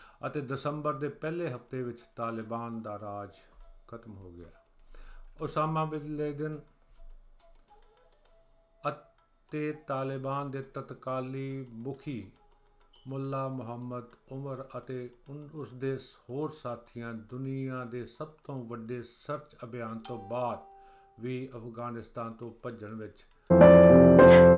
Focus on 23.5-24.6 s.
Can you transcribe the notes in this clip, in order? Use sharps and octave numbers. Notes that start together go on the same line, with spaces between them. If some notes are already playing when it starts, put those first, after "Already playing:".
Already playing: F2 E3 C5
F2 D5
C3
F2 C5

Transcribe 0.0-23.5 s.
ਅਤੇ ਦਸੰਬਰ ਦੇ ਪਹਿਲੇ ਹਫ਼ਤੇ ਵਿੱਚ ਤਾਲਿਬਾਨ ਦਾ ਰਾਜ ਖਤਮ ਹੋ ਗਿਆ। ਉਸਾਮਾ ਬਿਨ ਲੇਡਨ ਅਤੇ ਤਾਲਿਬਾਨ ਦੇ ਤਤਕਾਲੀ ਮੁਖੀ ਮੁੱਲਾ ਮੁਹੰਮਦ ਉਮਰ ਅਤੇ ਉਸ ਦੇ ਹੋਰ ਸਾਥੀਆਂ ਦੁਨੀਆ ਦੇ ਸਭ ਤੋਂ ਵੱਡੇ ਸਰਚ ਅਭਿਆਨ ਤੋਂ ਬਾਅਦ ਵੀ ਅਫਗਾਨਿਸਤਾਨ ਤੋਂ ਭੱਜਣ ਵਿੱਚ